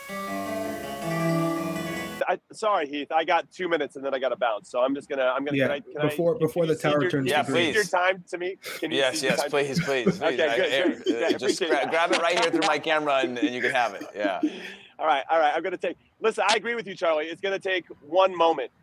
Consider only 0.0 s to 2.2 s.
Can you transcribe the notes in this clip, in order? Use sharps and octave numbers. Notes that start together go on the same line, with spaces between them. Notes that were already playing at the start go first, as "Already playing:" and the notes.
Already playing: C#5
G3
G2
A3
C#2
C#3
E3 A4
G4
E3 E4
D4
E3
F#2
C#2 B4
C#5
B2 B4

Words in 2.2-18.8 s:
I, I, sorry, Heath. I got two minutes and then I got to bounce. So I'm just gonna. I'm gonna. Yeah. Can I, can before I, before the tower your, turns. Yeah, please. Your time to me. Can you yes, yes, please, please, please. okay, good. good. Yeah, just gra- grab it right here through my camera and, and you can have it. Yeah. all right, all right. I'm gonna take. Listen, I agree with you, Charlie. It's gonna take one moment.